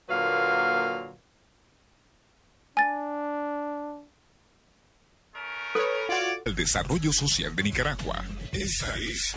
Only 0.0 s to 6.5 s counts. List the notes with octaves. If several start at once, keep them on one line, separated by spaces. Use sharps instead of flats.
A#2 D3 F#3 A#3 B4 F5
D4 G#5 A6
A3 C#4 A#4
A4 B4 C#5
F4 F#4 C#5 D5